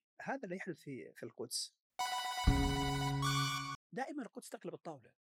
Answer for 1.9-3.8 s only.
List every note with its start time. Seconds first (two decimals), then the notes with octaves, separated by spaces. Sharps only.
1.99 F#5 B5
2.47 C#3
3.22 C#6 D6 F#6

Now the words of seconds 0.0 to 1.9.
هذا اللي يحدث في في القدس.